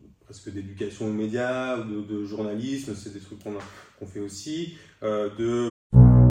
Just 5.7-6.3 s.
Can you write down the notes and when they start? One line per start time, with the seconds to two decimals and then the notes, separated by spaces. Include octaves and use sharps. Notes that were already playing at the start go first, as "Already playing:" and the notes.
5.94 B1